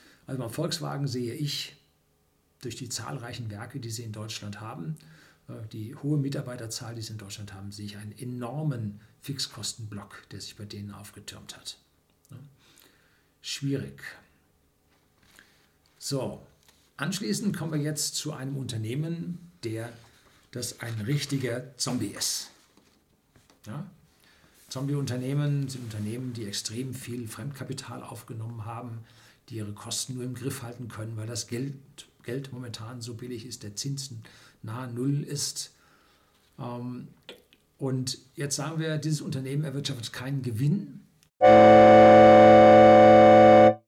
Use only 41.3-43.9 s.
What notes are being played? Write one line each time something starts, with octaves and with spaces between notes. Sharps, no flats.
A2 C5 D5 F#5